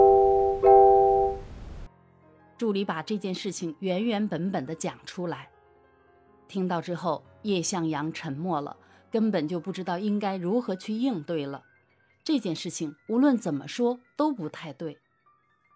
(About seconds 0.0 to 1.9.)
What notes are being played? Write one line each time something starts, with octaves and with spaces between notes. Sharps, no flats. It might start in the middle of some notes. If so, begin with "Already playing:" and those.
Already playing: G4 B4 E5 G5
G4 B4 E5 G5